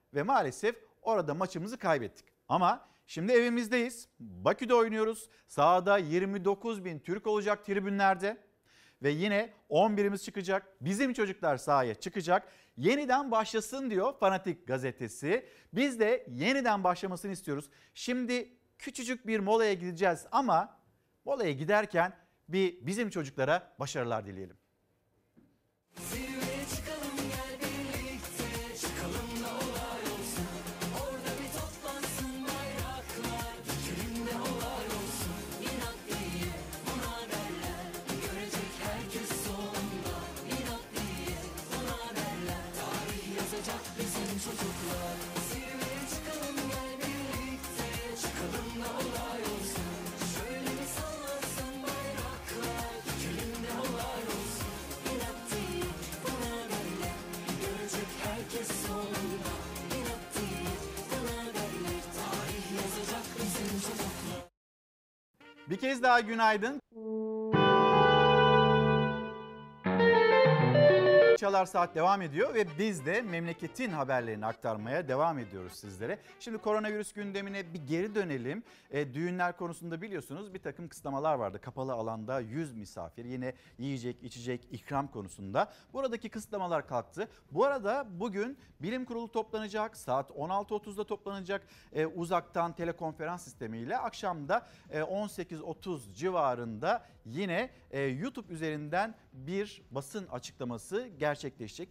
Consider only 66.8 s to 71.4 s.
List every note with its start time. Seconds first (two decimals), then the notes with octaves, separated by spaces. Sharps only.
66.94 A3
67.53 D#3 G3 F#4 G4 B4
67.91 D2 G#4
69.86 F#2
69.99 A#4
70.15 A4
70.32 C5
70.45 D#3
70.61 B2
70.75 D5
70.90 F#4
71.06 D5
71.22 A#4